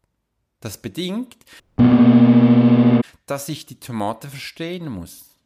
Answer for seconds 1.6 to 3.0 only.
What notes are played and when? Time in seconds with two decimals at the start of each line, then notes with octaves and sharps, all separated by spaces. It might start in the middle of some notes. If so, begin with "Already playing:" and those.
1.79 B2 A#3